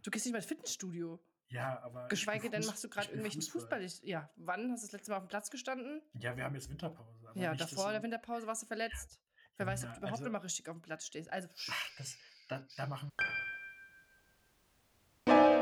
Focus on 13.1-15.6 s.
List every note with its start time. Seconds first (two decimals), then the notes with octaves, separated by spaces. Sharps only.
13.19 G6 D7
15.27 B3 D#4 C5 D5 E5 G#5